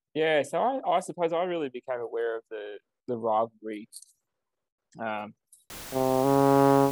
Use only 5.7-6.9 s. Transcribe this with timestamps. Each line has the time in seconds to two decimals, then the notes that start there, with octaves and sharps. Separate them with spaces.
5.93 C3
6.24 C#3